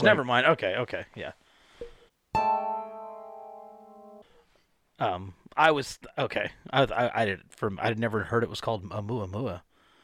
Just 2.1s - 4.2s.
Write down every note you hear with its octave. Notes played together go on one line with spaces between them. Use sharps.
G#3 A3 G5 A5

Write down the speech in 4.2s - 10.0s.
Um, I was okay. I I, I did from I had never heard it was called a Muamua.